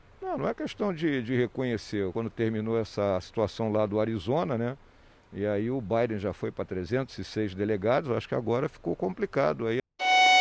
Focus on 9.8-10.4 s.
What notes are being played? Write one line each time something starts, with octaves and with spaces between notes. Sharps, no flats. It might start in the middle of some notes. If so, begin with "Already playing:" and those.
F#5